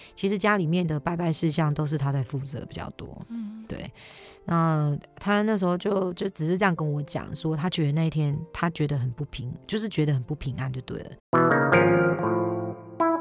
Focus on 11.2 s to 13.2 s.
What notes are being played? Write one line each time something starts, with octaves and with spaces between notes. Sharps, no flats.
B2 E3
C#3 A#3 D#4
G#1 F3 C#4 A#4
A2 F3
E4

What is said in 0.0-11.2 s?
其实家里面的拜拜事项都是他在负责比较多。嗯，对。那他那时候就就只是这样跟我讲说，他觉得那一天他觉得很不平，就是觉得很不平安就对了。